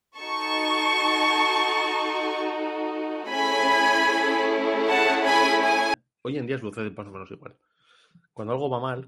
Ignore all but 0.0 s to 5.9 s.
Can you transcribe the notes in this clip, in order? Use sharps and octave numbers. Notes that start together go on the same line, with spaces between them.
D#4 F#4 A4 A5 C#6
A3 C#4 E4 G#4 G#5 B5
F#5 A5
G#5 B5
G#5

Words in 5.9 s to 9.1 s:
Hoy en día sucede más o menos igual. Cuando algo va mal,